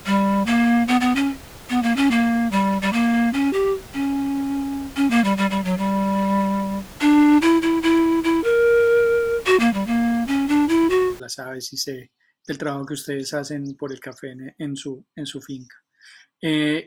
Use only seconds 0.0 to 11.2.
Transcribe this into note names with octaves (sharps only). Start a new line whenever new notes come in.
G3
A#3
B3
B3
C#4
B3
A#3
C#4
A#3
G3
G3
A#3
C#4
G4
C#4
C#4
A#3
G3
G3
G3
F#3
G3
D4
E4
E4
E4
E4
A#4
F#4
A#3
G3
A#3
C#4
D4
E4
F#4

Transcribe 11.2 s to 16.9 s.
las aves y sé el trabajo que ustedes hacen por el café en, su, en su finca. Eh,